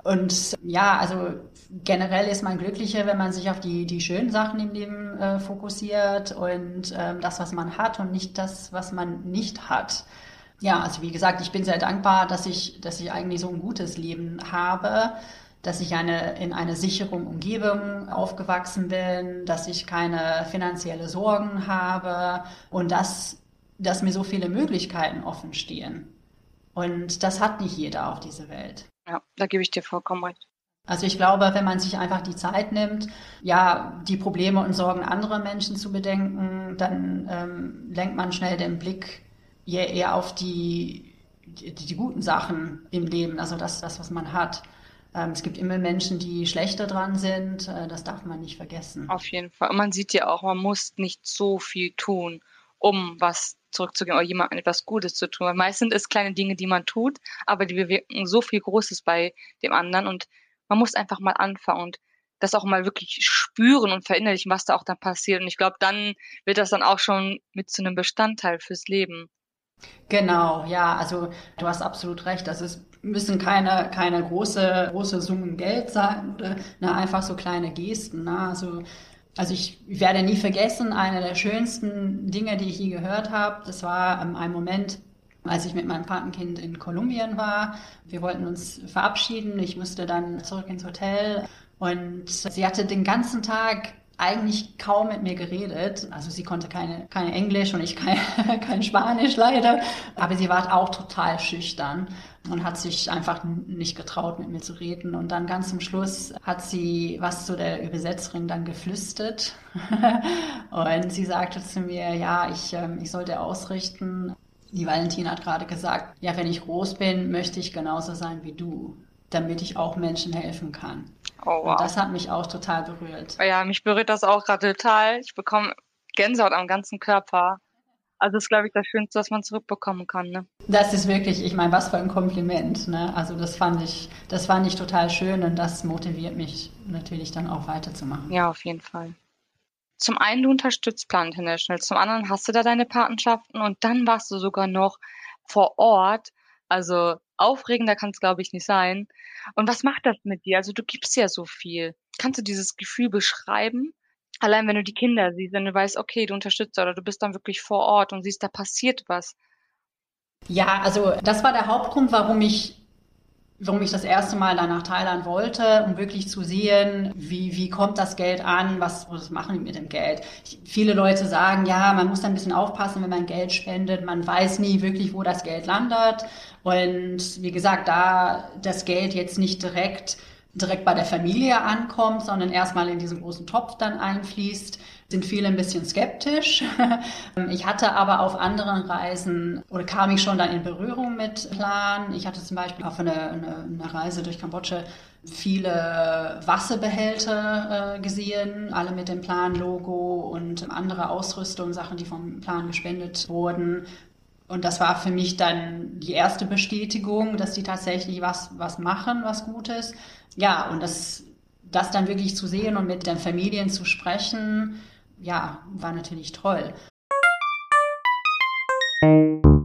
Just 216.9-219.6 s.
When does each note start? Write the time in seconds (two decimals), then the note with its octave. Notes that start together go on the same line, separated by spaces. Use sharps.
217.11 C#5
217.23 F5
217.41 D6
217.72 D5
218.05 B5
218.25 D#6
218.41 C6
218.69 C5
218.81 A#6
219.02 D#3
219.44 D2